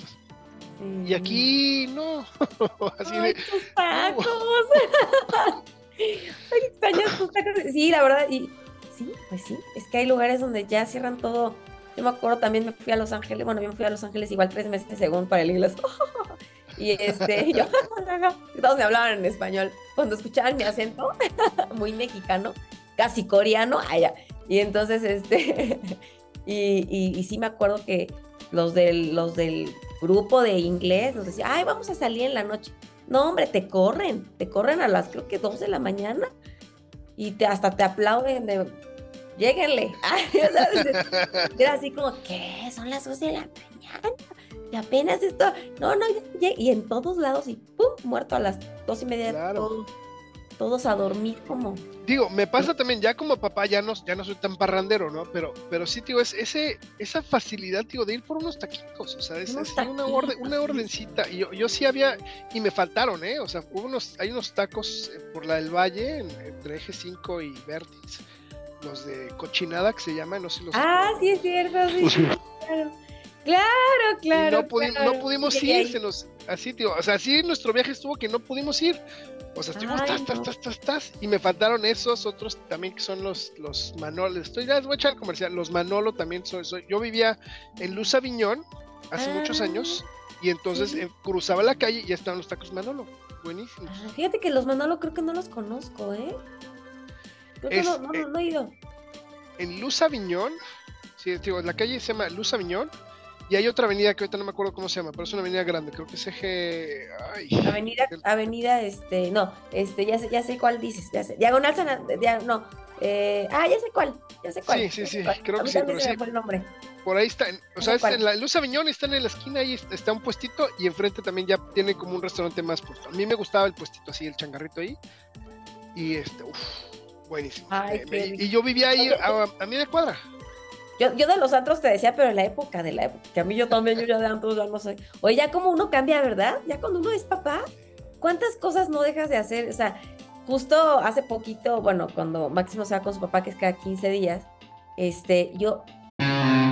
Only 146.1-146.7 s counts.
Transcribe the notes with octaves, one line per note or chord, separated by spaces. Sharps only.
C#3
C3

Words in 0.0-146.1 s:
y Y aquí no, así Ay, de tus tacos. Ay, Sí, la verdad, y sí, pues sí, es que hay lugares donde ya cierran todo yo me acuerdo también me fui a Los Ángeles, bueno, yo me fui a Los Ángeles igual tres meses según para el inglés. y este, yo, todos me hablaban en español. Cuando escuchaban mi acento, muy mexicano, casi coreano, allá. Y entonces, este, y, y, sí me acuerdo que los del, los del grupo de inglés nos decían, ay, vamos a salir en la noche. No, hombre, te corren, te corren a las creo que dos de la mañana y te, hasta te aplauden de lléguenle. Era así como, ¿qué? Son las 12 de la mañana. Y apenas esto, no, no, y en todos lados y pum, muerto a las dos y media. todos a dormir como. Digo, me pasa también, ya como papá ya no, ya no soy tan parrandero, ¿no? Pero, pero sí, digo, es ese, esa facilidad, digo, de ir por unos taquitos, o sea, es, una, orden, una ordencita. Y yo, yo sí había, y me faltaron, ¿eh? O sea, hubo unos, hay unos tacos por la del Valle, entre Eje 5 y Vértiz los de cochinada que se llaman, no sé los. Ah, sí es cierto, sí, claro. Claro, claro. no, pudimos ir, se nos, así, tío, o sea, así nuestro viaje estuvo que no pudimos ir. O sea, estuvimos tas, tas, tas, tas, y me faltaron esos otros también que son los, los Manolo. Estoy ya, les voy a echar comercial. Los Manolo también son, yo vivía en Luz Aviñón hace ah. muchos años y entonces eh, cruzaba la calle y ya estaban los tacos Manolo. Buenísimos. Ah, fíjate que los Manolo creo que no los conozco, ¿eh? no, no, no, he ido. En Luz Aviñón, sí, digo, la calle se llama Luz Aviñón, y hay otra avenida que ahorita no me acuerdo cómo se llama, pero es una avenida grande, creo que es eje. avenida, avenida, este, no, este, ya sé, ya sé cuál dices, ya sé. Diagonal San, no, eh, ah, ya sé cuál, ya sé cuál. Sí, sí, sí, creo que sí, pero sí. El nombre. Por ahí está, o sea, en la Luz Aviñón está en la esquina, ahí está un puestito y enfrente también ya tiene como un restaurante más puesto. A mí me gustaba el puestito así, el changarrito ahí. Y este, uff, Buenísimo. y yo vivía ahí a, a de cuadra. Yo, de los antros te decía, pero en la época de la época, que a mí yo también, yo ya de antros ya no sé. Oye, ya como uno cambia, ¿verdad? Ya cuando uno es papá, ¿cuántas cosas no dejas de hacer? O sea, justo hace poquito, bueno, cuando Máximo se va con su papá, que es cada 15 días, este, yo